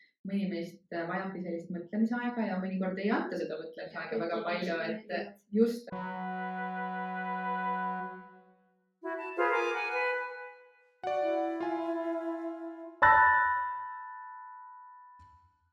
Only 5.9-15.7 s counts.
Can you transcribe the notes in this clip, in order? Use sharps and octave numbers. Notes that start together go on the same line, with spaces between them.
F#3 B4
E4 F#4
A5
F4 G#4 B4 C5
A#4 G#5 D6
F#5 G#5
B4 G#5
F#4 D5 F#5
E4
F4 G#5
A5 B5 E6 F#6 A6 A#6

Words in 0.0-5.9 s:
mõni meist vajabki sellist mõtlemisaega ja mõnikord ei anta seda mõtlemisaega väga palju, et just